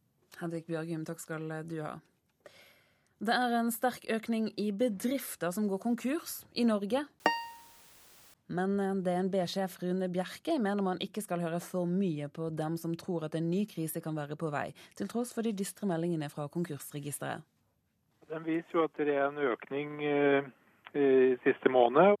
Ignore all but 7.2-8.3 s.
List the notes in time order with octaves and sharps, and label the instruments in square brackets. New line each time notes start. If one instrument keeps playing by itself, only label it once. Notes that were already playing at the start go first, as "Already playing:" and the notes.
[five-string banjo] A#5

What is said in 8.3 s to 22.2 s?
Men eh, DNB-sjef Rune Bjerke mener man ikke skal høre for mye på dem som tror at en ny krise kan være på vei, til tross for de dystre meldingene fra konkursregisteret. Den viser jo at det er en økning eh, i siste måned.